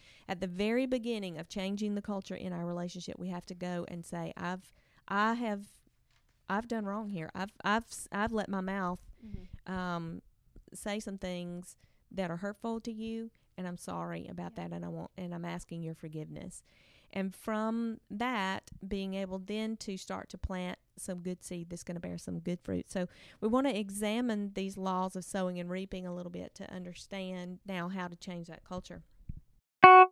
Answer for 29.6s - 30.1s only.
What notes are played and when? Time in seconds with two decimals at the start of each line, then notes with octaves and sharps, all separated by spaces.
29.84 F#4